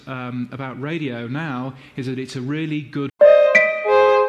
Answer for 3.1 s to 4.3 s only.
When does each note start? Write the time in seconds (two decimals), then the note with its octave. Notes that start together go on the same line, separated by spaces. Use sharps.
3.21 C5 D5 D#5
3.55 D#5 B6 D7
3.87 G#4 C5